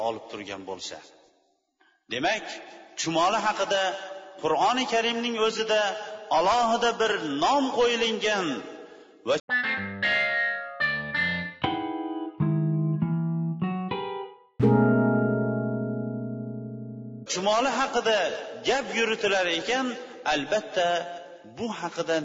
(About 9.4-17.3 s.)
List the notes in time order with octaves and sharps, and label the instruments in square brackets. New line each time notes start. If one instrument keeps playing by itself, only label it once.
[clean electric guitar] B3
A3 C4
G2
C#5 D#5 F5
D2 D5
F2 D4
D#4 E4 G#4 B4 F#5 G5
D#3 G#3 E4
E3 A#3
F#3 F#4
G4 G#4 A#4 B4
[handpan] B2 G#3 A3 C#4 G#4 A#4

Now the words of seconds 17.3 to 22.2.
chumoli haqida gap yuritilar ekan albatta bu haqida